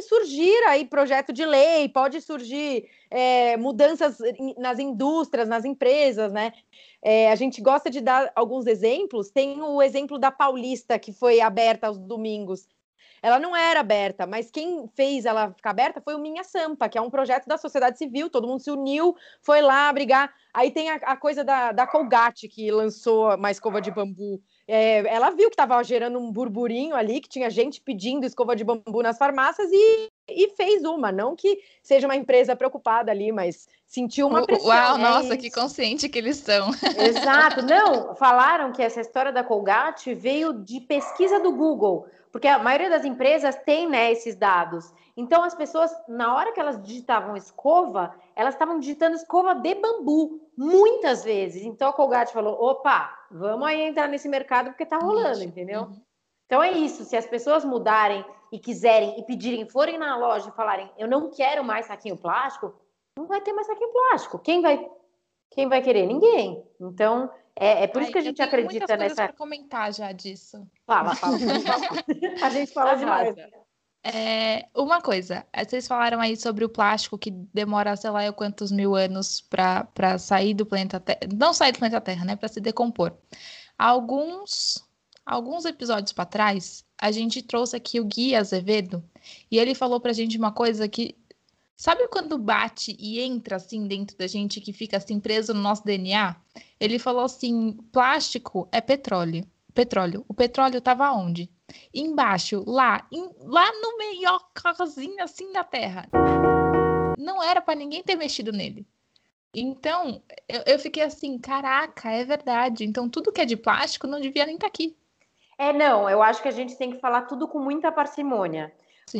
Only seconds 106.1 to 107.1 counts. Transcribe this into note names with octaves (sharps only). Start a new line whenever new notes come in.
E2 C#3 E3 F#4 A#4
F#4 A#4
F#4 A#4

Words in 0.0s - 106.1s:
surgir aí projeto de lei, pode surgir é, mudanças nas indústrias, nas empresas, né? É, a gente gosta de dar alguns exemplos. Tem o exemplo da Paulista, que foi aberta aos domingos. Ela não era aberta, mas quem fez ela ficar aberta foi o Minha Sampa, que é um projeto da sociedade civil, todo mundo se uniu, foi lá brigar. Aí tem a, a coisa da, da Colgate, que lançou uma escova de bambu. É, ela viu que estava gerando um burburinho ali, que tinha gente pedindo escova de bambu nas farmácias e, e fez uma. Não que seja uma empresa preocupada ali, mas sentiu uma pressão. Uau, é nossa, isso. que consciente que eles são. Exato. Não, falaram que essa história da Colgate veio de pesquisa do Google porque a maioria das empresas tem né, esses dados. Então, as pessoas, na hora que elas digitavam escova, elas estavam digitando escova de bambu, muitas vezes. Então, a Colgate falou: opa, vamos aí entrar nesse mercado porque tá rolando, entendeu? Uhum. Então, é isso. Se as pessoas mudarem e quiserem e pedirem, forem na loja e falarem: eu não quero mais saquinho plástico, não vai ter mais saquinho plástico. Quem vai, quem vai querer? Ninguém. Então, é, é por Ai, isso que a gente acredita nessa. para comentar já disso. Fala, fala. a gente fala demais. É, uma coisa, vocês falaram aí sobre o plástico que demora, sei lá, quantos mil anos para sair do planeta Terra, não sair do planeta Terra, né, para se decompor. Alguns, alguns episódios para trás, a gente trouxe aqui o Gui Azevedo e ele falou para a gente uma coisa que Sabe quando bate e entra assim dentro da gente que fica assim preso no nosso DNA? Ele falou assim: plástico é petróleo. Petróleo. O petróleo estava onde? Embaixo, lá, em, lá no meiocazinho assim da terra.